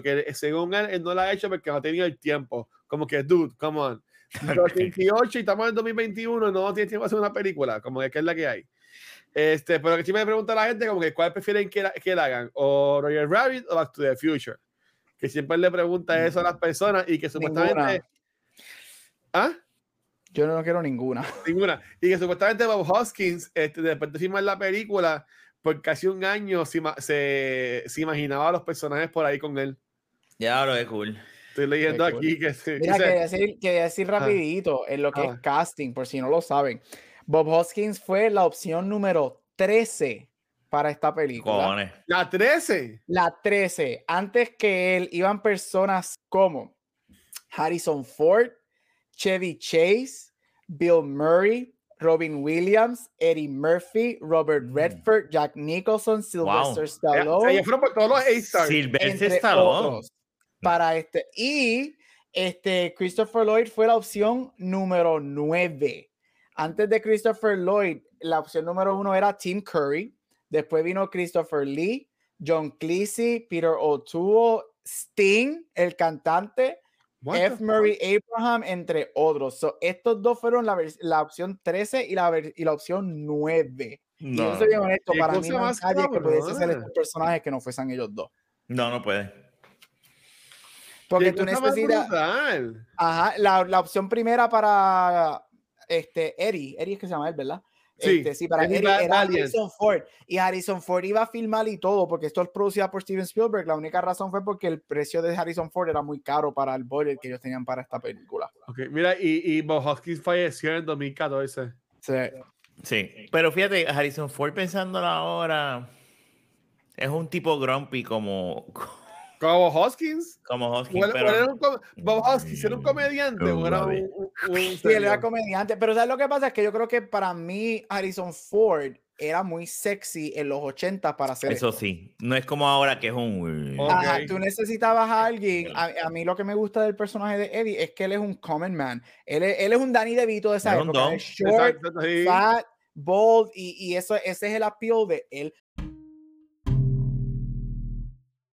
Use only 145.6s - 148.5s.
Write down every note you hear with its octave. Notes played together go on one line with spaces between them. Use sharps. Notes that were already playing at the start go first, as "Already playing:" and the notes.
D#4
D#1 C3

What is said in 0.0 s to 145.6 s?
que según él, él no lo ha hecho porque no ha tenido el tiempo. Como que, dude, come on. 28 y estamos en 2021, no tiene tiempo de hacer una película, como que, es la que hay. Este, pero que si me pregunta la gente, como que, ¿cuál prefieren que, que la hagan? ¿O Roger Rabbit o Back to the Future? Que siempre le pregunta eso a las personas y que supuestamente. ¿Ah? Yo no quiero ninguna. Ninguna. Y que supuestamente Bob Hoskins, este, después de filmar la película, por casi un año se, se, imaginaba a los personajes por ahí con él. Ya lo es cool. Estoy leyendo aquí que sí. Mira, quería decir, decir ah. rapidito en lo que es ah. casting, por si no lo saben. Bob Hoskins fue la opción número 13 para esta película. La 13. La 13. Antes que él iban personas como Harrison Ford, Chevy Chase, Bill Murray, Robin Williams, Eddie Murphy, Robert Mm. Redford, Jack Nicholson, Sylvester Ya, Stallone. ellos fueron por todos los A-Stars. Sylvester entre Stallone. otros, para este y este Christopher Lloyd fue la opción número 9 antes de Christopher Lloyd la opción número uno era Tim Curry. Después vino Christopher Lee John Cleese Peter O'Toole Sting el cantante What F. Murray Abraham entre otros. So, estos dos fueron la, opción 13 y la, ver- y la opción 9 y yo No, soy bien honesto, Qué para mí no hay nadie que pudiese ser estos personajes que no fuesen ellos dos. No, no puede. porque tú necesitas. Ajá, la, la opción primera para este Eddie, Eddie es que se llama él, ¿verdad? Sí, Este, sí, para Eddie Eddie era. Harrison Ford. Y Harrison Ford iba a filmar y todo, porque esto es producido por Steven Spielberg. La única razón fue porque el precio de Harrison Ford era muy caro para el budget que ellos tenían para esta película. Ok, mira, y, y Bob Hoskins falleció en 2014. Sí. Sí, pero fíjate, Harrison Ford pensándolo ahora es un tipo grumpy como, Como Hoskins. como Hoskins, Bueno, pero era un com- Bob Hoskins era un comediante o era un, un- un Sí, él era comediante, pero ¿sabes lo que pasa? Es que yo creo que para mí Harrison Ford era muy sexy en los 80 para hacer eso esto. sí, no es como ahora que es un... Ajá, tú necesitabas a alguien. A, a mí lo que me gusta del personaje de Eddie es que él es un common man. Él es, él es un Danny DeVito de esa época. short, Exacto, sí. fat, bold, y, y eso, ese es el appeal de él.